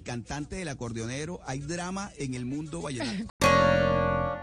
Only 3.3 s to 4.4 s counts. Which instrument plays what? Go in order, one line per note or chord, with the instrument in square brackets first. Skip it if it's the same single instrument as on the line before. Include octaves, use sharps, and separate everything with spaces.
[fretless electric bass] F1 [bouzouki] A#3 C#4 D4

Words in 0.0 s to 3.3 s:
cantante del acordeonero, hay drama en el mundo vallenato.